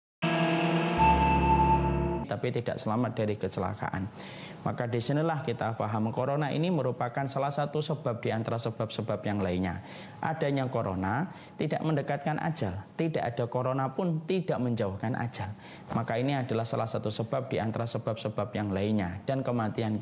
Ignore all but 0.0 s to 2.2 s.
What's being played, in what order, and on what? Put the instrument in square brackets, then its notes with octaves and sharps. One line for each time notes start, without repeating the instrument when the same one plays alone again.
[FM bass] E3 [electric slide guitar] F3 A#3 E4
[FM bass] C#2 [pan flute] A5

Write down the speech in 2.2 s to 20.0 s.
tapi tidak selamat dari kecelakaan. Maka di sinilah kita paham corona ini merupakan salah satu sebab di antara sebab-sebab yang lainnya. Adanya corona tidak mendekatkan ajal, tidak ada corona pun tidak menjauhkan ajal. Maka ini adalah salah satu sebab di antara sebab-sebab yang lainnya. Dan kematian